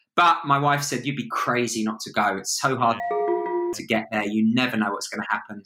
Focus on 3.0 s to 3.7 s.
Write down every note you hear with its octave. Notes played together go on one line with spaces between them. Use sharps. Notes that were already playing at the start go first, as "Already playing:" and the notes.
Already playing: F5
G#4
F4
F4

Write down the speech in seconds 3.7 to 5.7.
to get there. You never know what's going to happen.